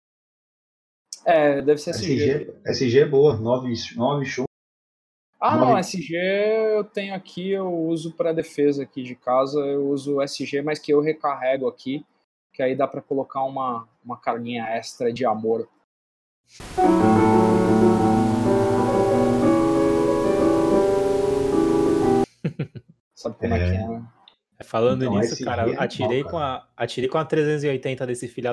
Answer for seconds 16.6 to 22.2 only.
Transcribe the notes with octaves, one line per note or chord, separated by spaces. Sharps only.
F#4
F#3 E4
A2
A2 A4
F#3
F#3
A2
F#3
A2
B2
B2
G3
B2
G3 B4
C#5
G3 B4
B2 C#5
B2
E3 C#5
C#3
C#3 C#5
C#3
B4
C#3 C#5
G3 D5
E3 C#5
C#3 B4
G3
C#3
C#3
C#3
C#3
E3
C#3
E3
B2 G4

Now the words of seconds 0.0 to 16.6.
É, deve ser SG. SG, SG é boa, 9, 9 chum. Ah, não, SG eu tenho aqui, eu uso para defesa aqui de casa, eu uso SG, mas que eu recarrego aqui, que aí dá para colocar uma, uma carguinha extra de amor.